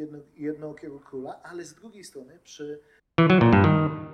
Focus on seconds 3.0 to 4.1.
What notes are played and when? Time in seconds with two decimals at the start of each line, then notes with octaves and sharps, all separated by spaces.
3.18 E3
3.30 F#3
3.41 A#2
3.53 G2
3.64 D#3